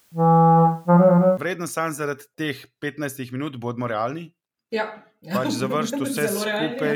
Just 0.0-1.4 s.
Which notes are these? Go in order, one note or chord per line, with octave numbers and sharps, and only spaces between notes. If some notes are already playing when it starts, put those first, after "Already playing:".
E3
F3
F#3
F3
F#3